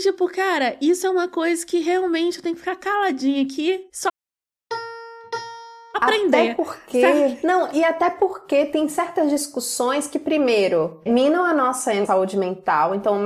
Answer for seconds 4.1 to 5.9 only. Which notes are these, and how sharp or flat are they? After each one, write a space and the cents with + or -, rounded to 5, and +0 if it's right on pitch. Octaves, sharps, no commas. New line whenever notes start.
A#4 -20
A#4 -15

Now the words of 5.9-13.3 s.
aprender. Até porque. Sabe? Não, e até porque tem certas discussões que, primeiro, minam a nossa saúde mental, então